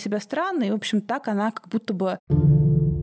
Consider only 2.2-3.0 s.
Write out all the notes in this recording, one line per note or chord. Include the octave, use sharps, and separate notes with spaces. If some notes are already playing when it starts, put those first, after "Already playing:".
B1 E2 D3 F3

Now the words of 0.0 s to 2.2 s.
себя странно, и, в общем, так она как будто бы